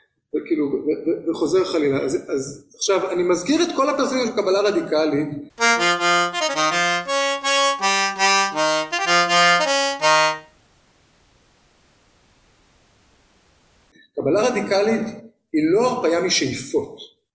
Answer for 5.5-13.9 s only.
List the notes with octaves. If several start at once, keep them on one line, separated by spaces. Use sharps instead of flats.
A#3 A#4
F3 F4
F3 F4
F4
D#4
C#4
D#3 D#4
F3 F4
C#4 C#5
C#4 C#5
G3 G4
G3 G4
D#3 D#4
F4
G4
F3 F4
F3 F4
D#4
C#4
D#3 D#4